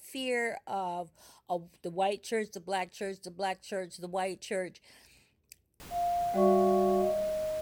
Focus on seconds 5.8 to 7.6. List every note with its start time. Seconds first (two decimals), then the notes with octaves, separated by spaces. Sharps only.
5.91 F5
6.34 G3 F#4 D5 E5 F5 C#6
7.00 D#5